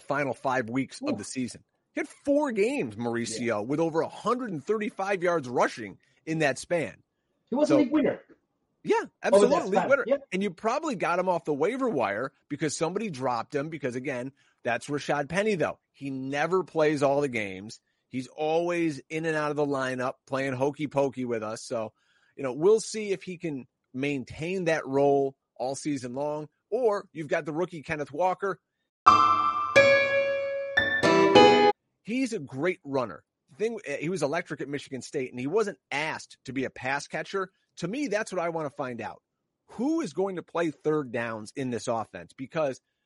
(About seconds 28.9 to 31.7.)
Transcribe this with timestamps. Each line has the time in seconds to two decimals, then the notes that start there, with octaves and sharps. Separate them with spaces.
29.06 C6 D6 E6
29.76 C#5 G#6 D7
30.77 A6
31.03 E3 G3 E4
31.35 B3 G#4 F#7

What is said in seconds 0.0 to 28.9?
final five weeks Ooh. of the season. He had four games, Mauricio, yeah. with over 135 yards rushing in that span. He was so, a league winner. Yeah, absolutely. League winner. Yeah. And you probably got him off the waiver wire because somebody dropped him because, again, that's Rashad Penny, though. He never plays all the games. He's always in and out of the lineup playing hokey pokey with us. So, you know, we'll see if he can maintain that role all season long. Or you've got the rookie Kenneth Walker.